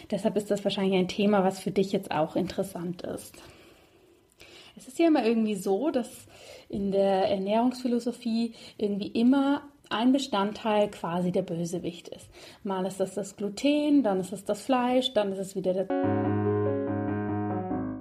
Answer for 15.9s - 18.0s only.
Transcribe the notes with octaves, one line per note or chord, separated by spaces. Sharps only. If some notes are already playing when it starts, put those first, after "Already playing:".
Already playing: C#4 F#4
G#2
G#2
G#3
C#4
G#2
G#2
G#2
F#3
G#1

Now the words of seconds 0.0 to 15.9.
Deshalb ist das wahrscheinlich ein Thema, was für dich jetzt auch interessant ist. Es ist ja immer irgendwie so, dass in der Ernährungsphilosophie irgendwie immer ein Bestandteil quasi der Bösewicht ist. Mal ist das das Gluten, dann ist es das Fleisch, dann ist es wieder der